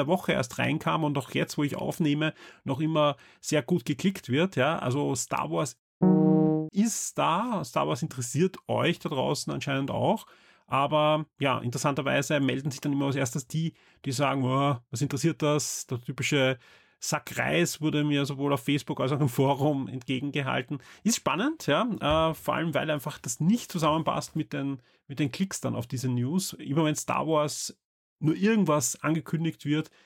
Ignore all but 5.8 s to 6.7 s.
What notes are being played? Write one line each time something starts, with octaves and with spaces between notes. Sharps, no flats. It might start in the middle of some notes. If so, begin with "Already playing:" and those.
D#3 F#3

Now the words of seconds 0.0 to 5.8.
der Woche erst reinkam und auch jetzt, wo ich aufnehme, noch immer sehr gut geklickt wird. Ja, also Star Wars